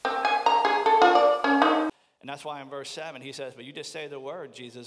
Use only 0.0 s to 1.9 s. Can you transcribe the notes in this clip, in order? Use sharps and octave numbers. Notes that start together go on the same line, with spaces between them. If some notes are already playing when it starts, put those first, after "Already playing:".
C4
G#5
A#5
G#4
A4
F4
D5
C#4
D#4